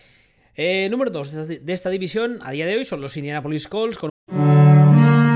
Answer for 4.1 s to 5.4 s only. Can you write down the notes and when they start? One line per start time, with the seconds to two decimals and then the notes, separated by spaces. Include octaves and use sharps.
4.31 D3 F#3
4.94 A#3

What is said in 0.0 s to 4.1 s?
Eh, número 2 de esta división a día de hoy son los Indianapolis Colts con